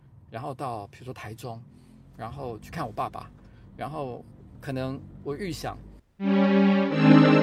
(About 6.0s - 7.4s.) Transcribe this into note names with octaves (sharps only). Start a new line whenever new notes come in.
G3 C#4
D#3 G#3 C4 D4 E6